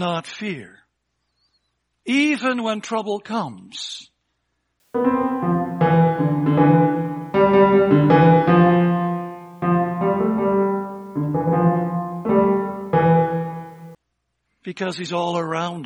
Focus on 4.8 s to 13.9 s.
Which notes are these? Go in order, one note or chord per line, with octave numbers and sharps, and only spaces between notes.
B3
C4
F3
E3
D3
D3
E3
G3
G3
G3
D3
E3
F3
F3
G3
A3
G3
D3
E3
E3
F3
A3
G3
E3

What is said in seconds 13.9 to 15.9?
because He's all around